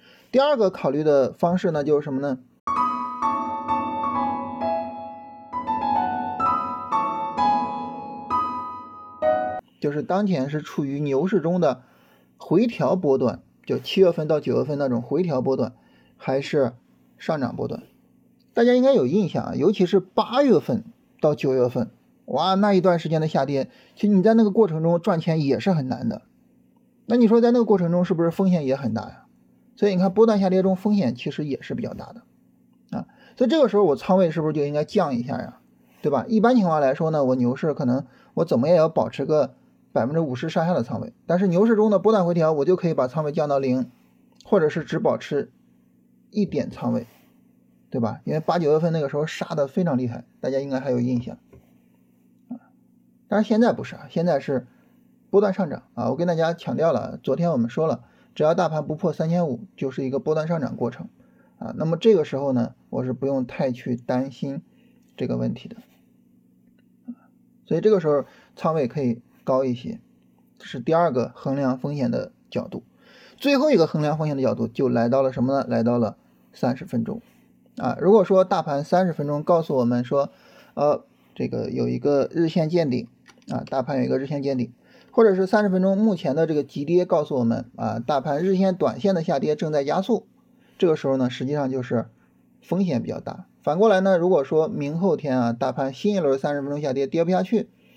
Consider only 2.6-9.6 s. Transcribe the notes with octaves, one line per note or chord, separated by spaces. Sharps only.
C#6
B5 D#6
A5 C#6
A5 C#6
C#6
G#5 B5
E5 G#5
B5
A5
G#5
F#5 A5
E6
B5 D#6
A5 C#6
G#5 B5
B5 D#6
D#5 F#5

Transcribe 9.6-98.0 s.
就是当前是处于牛市中的回调波段，就七月份到九月份那种回调波段，还是上涨波段？大家应该有印象啊，尤其是八月份到九月份，哇，那一段时间的下跌，其实你在那个过程中赚钱也是很难的。那你说在那个过程中是不是风险也很大呀？所以你看波段下跌中风险其实也是比较大的啊。所以这个时候我仓位是不是就应该降一下呀？对吧？一般情况来说呢，我牛市可能我怎么也要保持个。百分之五十上下的仓位，但是牛市中的波段回调，我就可以把仓位降到零，或者是只保持一点仓位，对吧？因为八九月份那个时候杀的非常厉害，大家应该还有印象啊。但是现在不是啊，现在是波段上涨啊。我跟大家强调了，昨天我们说了，只要大盘不破三千五，就是一个波段上涨过程啊。那么这个时候呢，我是不用太去担心这个问题的所以这个时候仓位可以。高一些，这是第二个衡量风险的角度。最后一个衡量风险的角度就来到了什么呢？来到了三十分钟啊。如果说大盘三十分钟告诉我们说，呃，这个有一个日线见顶啊，大盘有一个日线见顶，或者是三十分钟目前的这个急跌告诉我们啊，大盘日线、短线的下跌正在加速，这个时候呢，实际上就是风险比较大。反过来呢，如果说明后天啊，大盘新一轮三十分钟下跌跌不下去。